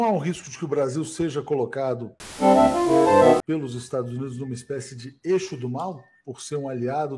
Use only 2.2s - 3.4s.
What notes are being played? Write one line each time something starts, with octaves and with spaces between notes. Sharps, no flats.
G3 C4 D4 A4
D2 C4 D4 E5
F4
C#3 A#3 E4
G2 C5 A5
B2 D#3 B3 E5